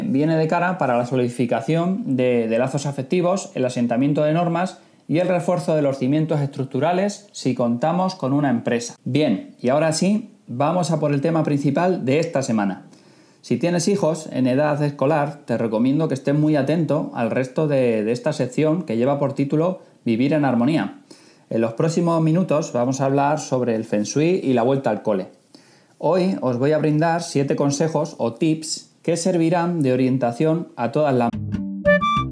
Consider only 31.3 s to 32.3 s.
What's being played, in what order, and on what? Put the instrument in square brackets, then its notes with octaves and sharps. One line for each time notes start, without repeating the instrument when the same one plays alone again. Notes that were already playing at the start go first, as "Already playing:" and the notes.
[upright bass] D2 G#2
G3 D4
[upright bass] E3 F#3 [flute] D5
[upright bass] A3 [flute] D6
[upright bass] C2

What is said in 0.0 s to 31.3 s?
viene, de cara para la solidificación de lazos afectivos, el asentamiento de normas y el refuerzo de los cimientos estructurales si contamos con una empresa. Bien, y ahora sí, vamos a por el tema principal de esta semana. Si tienes hijos en edad escolar, te recomiendo que estés muy atento al resto de, esta sección que lleva por título Vivir en armonía. En los próximos minutos vamos a hablar sobre el feng shui y la vuelta al cole. Hoy os voy a brindar 7 consejos o tips que servirán de orientación a todas las